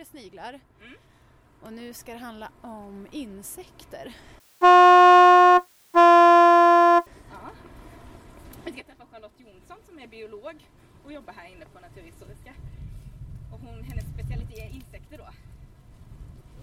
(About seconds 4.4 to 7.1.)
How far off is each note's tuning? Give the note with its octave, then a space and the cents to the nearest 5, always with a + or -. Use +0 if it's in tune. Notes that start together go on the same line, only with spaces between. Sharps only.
F4 +45
F4 -25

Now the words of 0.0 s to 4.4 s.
det sniglar. Mm. Och nu ska det handla om insekter.